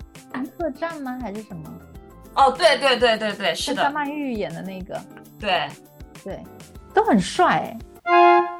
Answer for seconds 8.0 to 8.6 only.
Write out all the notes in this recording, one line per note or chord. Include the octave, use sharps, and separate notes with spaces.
F4 F5 G#5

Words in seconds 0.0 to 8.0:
《客栈》吗？还是什么？哦，对对对对对，是的，张曼玉演的那个，对对，都很帅。